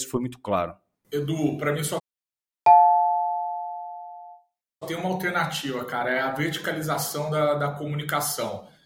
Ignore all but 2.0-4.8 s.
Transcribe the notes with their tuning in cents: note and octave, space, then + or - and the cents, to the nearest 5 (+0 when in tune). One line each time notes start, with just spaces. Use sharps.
F5 +20 A5 -15